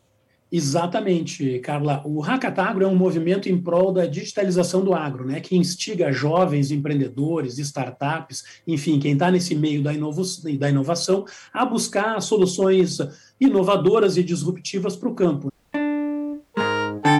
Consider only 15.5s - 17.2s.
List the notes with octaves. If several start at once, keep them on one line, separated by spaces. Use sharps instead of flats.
D4
G#2 G#3 A#4
D3 A4 G5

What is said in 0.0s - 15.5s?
Exatamente, Carla. O Hackatagro é um movimento em prol da digitalização do agro, né, que instiga jovens empreendedores, startups, enfim, quem está nesse meio da, inovo da inovação, a buscar soluções inovadoras e disruptivas para o campo.